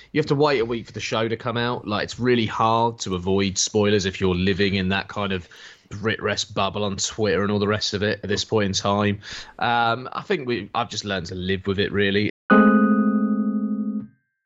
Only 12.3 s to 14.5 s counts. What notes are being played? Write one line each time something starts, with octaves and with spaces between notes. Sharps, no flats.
G#3 A3 C4 D#6 F#6